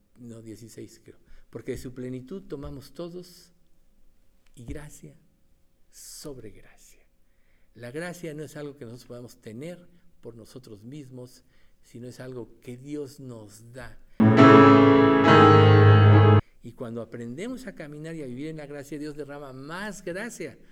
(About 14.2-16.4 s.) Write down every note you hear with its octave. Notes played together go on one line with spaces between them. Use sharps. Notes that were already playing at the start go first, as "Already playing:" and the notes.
Already playing: A2 C#3 E3 A3
C#3 E3 A3 E4
G#2 D#3 A3 E4 G#4
D#3 A3 E4 G#4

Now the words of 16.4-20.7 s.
Y cuando aprendemos a caminar y a vivir en la gracia, Dios derrama más gracia